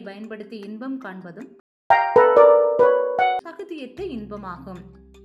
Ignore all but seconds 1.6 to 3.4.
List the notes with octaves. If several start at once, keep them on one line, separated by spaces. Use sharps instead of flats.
F5 G5 A#5
A4 B4 A#5
A#4 D5
B4 C#5
F#5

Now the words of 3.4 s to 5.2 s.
தகுதியற்ற இன்பமாகும்.